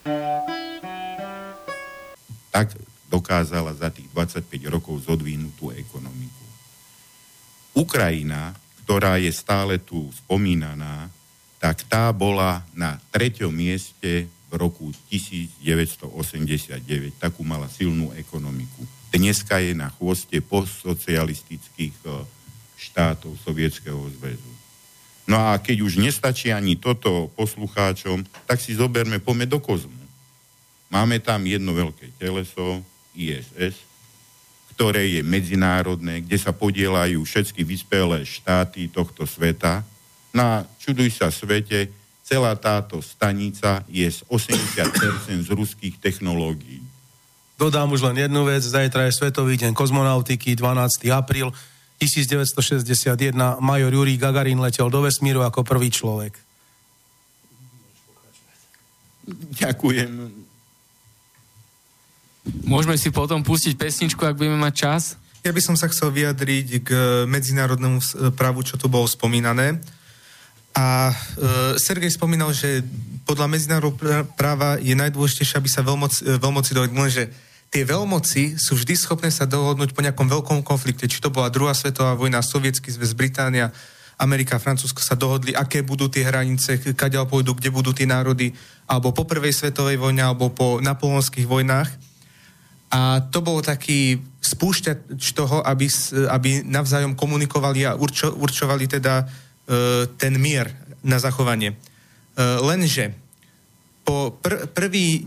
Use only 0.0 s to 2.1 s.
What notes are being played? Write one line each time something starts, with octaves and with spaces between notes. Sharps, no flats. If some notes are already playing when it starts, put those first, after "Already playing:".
D3
E4
F#3
G3
C#5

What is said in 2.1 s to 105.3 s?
Tak dokázala za tých 25 rokov zodvinúť tú ekonomiku. Ukrajina, ktorá je stále tu spomínaná, tak tá bola na treťom mieste v roku 1989. Takú mala silnú ekonomiku. Dneska je na chvoste postsocialistických e, štátov Sovietskeho zväzu. No a keď už nestačí ani toto poslucháčom, tak si zoberme, poďme do kozmu. Máme tam jedno veľké teleso, ISS, ktoré je medzinárodné, kde sa podielajú všetky vyspelé štáty tohto sveta. Na čuduj sa svete, celá táto stanica je z 80% z ruských technológií. Dodám už len jednu vec, zajtra je Svetový deň kozmonautiky, 12. apríl 1961, major Jurij Gagarin letel do vesmíru ako prvý človek. Ďakujem. Môžeme si potom pustiť pesničku, ak budeme mať čas? Ja by som sa chcel vyjadriť k medzinárodnému právu, čo tu bolo spomínané. A e, Sergej spomínal, že podľa medzinárodného pr- práva je najdôležitejšie, aby sa veľmoc, e, veľmoci dohodli, lenže tie veľmoci sú vždy schopné sa dohodnúť po nejakom veľkom konflikte. Či to bola druhá svetová vojna, Sovietský zväz, Británia, Amerika, Francúzsko sa dohodli, aké budú tie hranice, kadeľ pôjdu, kde budú tie národy, alebo po prvej svetovej vojne, alebo po napoleonských vojnách. A to bol taký spúšťač toho, aby, aby navzájom komunikovali a určo, určovali teda e, ten mier na zachovanie. E, lenže po pr- prvý